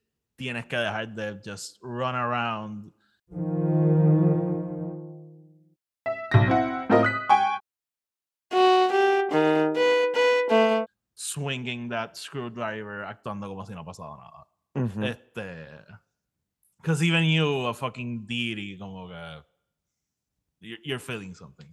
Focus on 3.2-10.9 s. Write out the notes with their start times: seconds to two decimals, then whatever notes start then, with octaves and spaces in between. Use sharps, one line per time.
3.32 D#3 F3
6.06 E5
6.31 B1 A#6
6.48 C4 E4 F#5
6.90 A2 C4 F4 A#4 D#5
7.03 D#6 F#6 B6
7.29 G5 G#5 C#6
8.53 F#4
8.91 G4
9.31 D#3
9.77 B4
10.15 B4
10.50 A3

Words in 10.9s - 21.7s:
swinging that screwdriver actuando como si no ha pasado nada. Ujú. Este. Because even you, a fucking deity, como que. You're, you're feeling something.